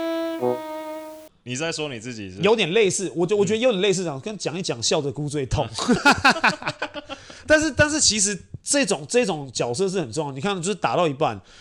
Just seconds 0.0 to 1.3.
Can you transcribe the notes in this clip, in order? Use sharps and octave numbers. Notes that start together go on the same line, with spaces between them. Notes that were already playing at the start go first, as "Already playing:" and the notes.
Already playing: E4
B2 D#4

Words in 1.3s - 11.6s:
你在说你自己是？有点类似，我觉我觉得有点类似这样，跟讲一讲笑着哭最痛。但是但是其实。这种这种角色是很重要。你看，就是打到一半，